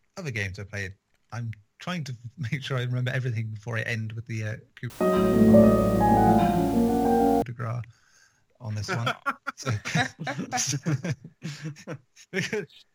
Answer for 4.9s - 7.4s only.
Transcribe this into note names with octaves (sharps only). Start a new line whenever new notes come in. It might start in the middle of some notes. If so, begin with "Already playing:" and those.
F#3 D#5
A1
A2
A1
D5
A1 D#5
F#3
A1
G#5
A2 G5
F#5
F3 F5
F3
C#4
A#3
C#4 F#5
A#3 G5
C#4 F5